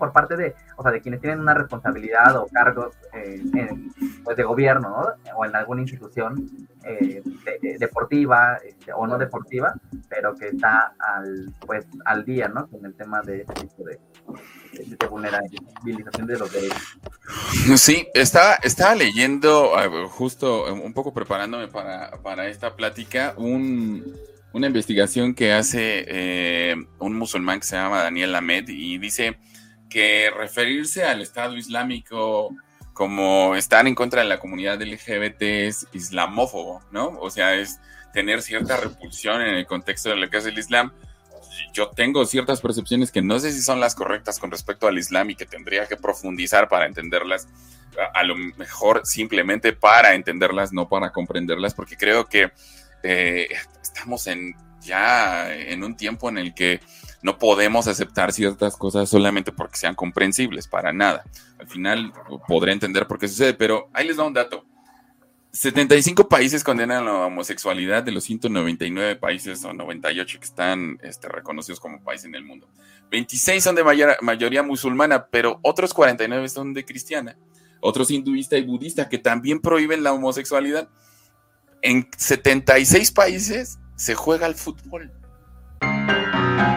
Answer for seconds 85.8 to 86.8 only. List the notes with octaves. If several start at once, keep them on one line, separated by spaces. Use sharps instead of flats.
C#2 C7
A#1 G3 G6 F7
F#2 B2
C2 F4 G#5 G6